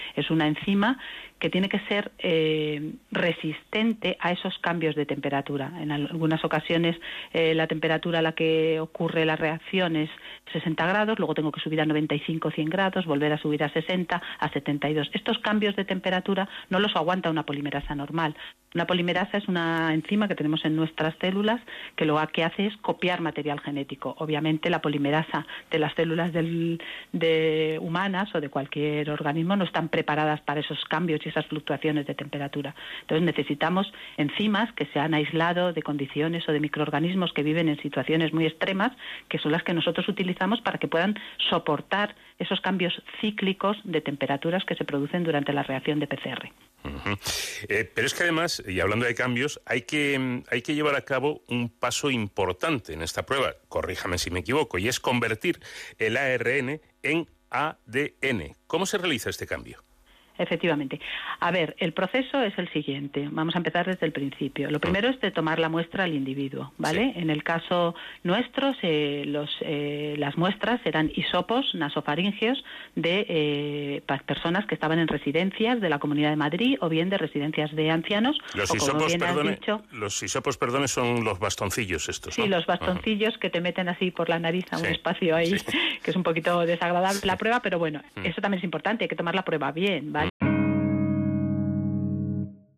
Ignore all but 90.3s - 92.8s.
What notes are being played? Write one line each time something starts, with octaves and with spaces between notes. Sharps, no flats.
G2 C#3 G#3 D#4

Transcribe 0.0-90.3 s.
Es una enzima que tiene que ser eh, resistente a esos cambios de temperatura. En algunas ocasiones eh, la temperatura a la que ocurre la reacción es 60 grados, luego tengo que subir a 95 100 grados, volver a subir a 60, a 72. Estos cambios de temperatura no los aguanta una polimerasa normal. Una polimerasa es una enzima que tenemos en nuestras células que lo que hace es copiar material genético. Obviamente la polimerasa de las células de humanas o de cualquier organismo no están preparadas para esos cambios y esas fluctuaciones de temperatura. Entonces necesitamos enzimas que se han aislado de condiciones o de microorganismos que viven en situaciones muy extremas, que son las que nosotros utilizamos para que puedan soportar esos cambios cíclicos de temperaturas que se producen durante la reacción de PCR. Eh, pero es que además, y hablando de cambios, hay que, hay que llevar a cabo un paso importante en esta prueba, corríjame si me equivoco, y es convertir el ARN en ADN. ¿Cómo se realiza este cambio? Efectivamente. A ver, el proceso es el siguiente. Vamos a empezar desde el principio. Lo primero es de tomar la muestra al individuo, ¿vale? En el caso nuestro, los, eh, las muestras eran hisopos nasofaringeos de eh, personas que estaban en residencias de la Comunidad de Madrid o bien de residencias de ancianos. Los hisopos, perdone, los hisopos, perdone, son los bastoncillos estos, Sí, los bastoncillos que te meten así por la nariz a un espacio ahí, que es un poquito desagradable la prueba, pero bueno, mm. eso también es importante, hay que tomar la prueba bien, ¿vale?